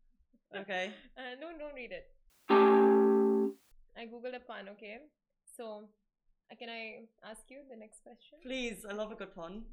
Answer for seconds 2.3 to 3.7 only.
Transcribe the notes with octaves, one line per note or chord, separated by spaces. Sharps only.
A3 C#4 G4 G#5 A5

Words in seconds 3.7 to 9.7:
I googled a pun. Okay, so uh, can I ask you the next question? Please, I love a good pun.